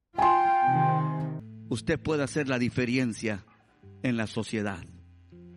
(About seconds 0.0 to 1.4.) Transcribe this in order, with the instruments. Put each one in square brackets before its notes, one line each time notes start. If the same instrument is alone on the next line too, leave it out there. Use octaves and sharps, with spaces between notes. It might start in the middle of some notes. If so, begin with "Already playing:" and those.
[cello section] F4 [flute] G5 [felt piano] G#5 C6
[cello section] C3 D#3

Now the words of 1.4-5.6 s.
usted puede hacer la diferencia en la sociedad.